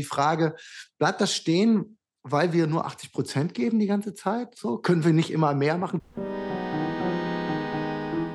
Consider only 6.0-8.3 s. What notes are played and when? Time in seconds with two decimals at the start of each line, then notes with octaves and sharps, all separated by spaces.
6.17 G3 G#3 B3 D#4 G4
6.50 F#3
6.72 D#3
6.82 E3
7.00 F#3
7.04 F3
7.26 F3
7.48 D#3
7.73 D#3
8.12 E3